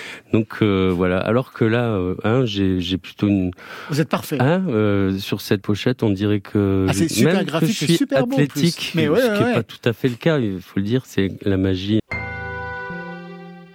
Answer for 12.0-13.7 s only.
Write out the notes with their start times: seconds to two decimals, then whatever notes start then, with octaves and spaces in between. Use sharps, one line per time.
12.11 E2 A2 G4 B4 C7
12.90 F3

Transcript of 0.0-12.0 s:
Donc voilà. Alors que là, hein, j'ai plutôt une. Vous êtes parfait. Hein, sur cette pochette, on dirait que ah, super même graphique, suis super athlétique, mais ouais, qui n'est pas tout à fait le cas. Il faut le dire, c'est la magie.